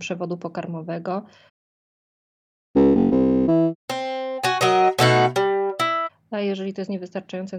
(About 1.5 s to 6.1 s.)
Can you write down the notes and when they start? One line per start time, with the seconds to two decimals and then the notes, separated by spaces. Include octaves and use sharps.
2.76 C#2
2.95 F#1
3.11 C2
3.48 E3
3.90 C4
4.43 F#4 G#5
4.61 F#3 A#4 D#5
4.99 B2 A3 D#4 F#5
5.36 G3
5.80 E4